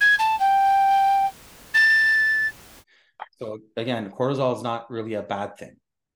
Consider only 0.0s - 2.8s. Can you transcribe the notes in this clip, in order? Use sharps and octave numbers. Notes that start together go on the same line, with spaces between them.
G#6
A5
G5
A6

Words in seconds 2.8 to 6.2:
so again cortisol is not really a bad thing